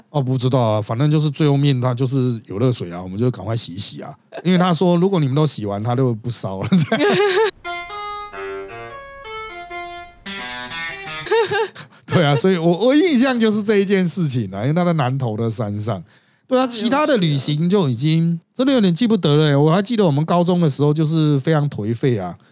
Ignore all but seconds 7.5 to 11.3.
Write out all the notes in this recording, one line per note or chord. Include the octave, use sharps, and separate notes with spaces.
F4
G#4
G2
A#2
C#5
A4
F4
F4
G3
B2
E3
G4
D#3